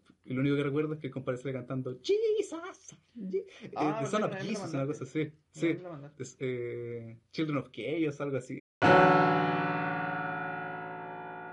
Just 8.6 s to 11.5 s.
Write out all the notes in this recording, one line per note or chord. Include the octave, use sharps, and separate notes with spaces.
A1 D3 E3 F#3